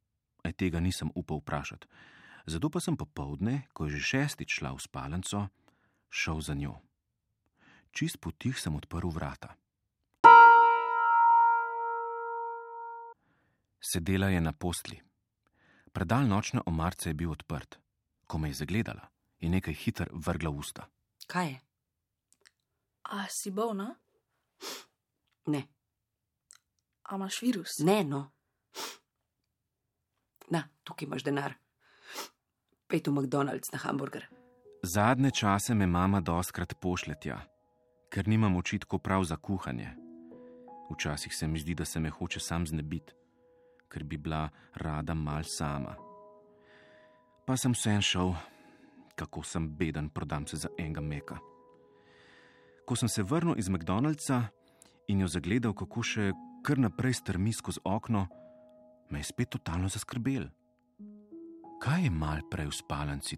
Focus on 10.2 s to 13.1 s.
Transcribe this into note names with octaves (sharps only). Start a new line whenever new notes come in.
A#4 E5 A#5 B5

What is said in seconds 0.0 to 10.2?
E tega nisem upal vprašati. Zato pa sem popovdne, ko je že šestič šla v spalnico, šel za njo. Čist potih sem odprl vrata.